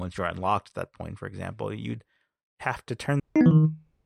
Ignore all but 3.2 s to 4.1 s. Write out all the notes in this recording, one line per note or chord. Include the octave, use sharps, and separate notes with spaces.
D#4
B3
E3
D#3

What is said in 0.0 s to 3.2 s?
once you're unlocked at that point, for example. You'd have to turn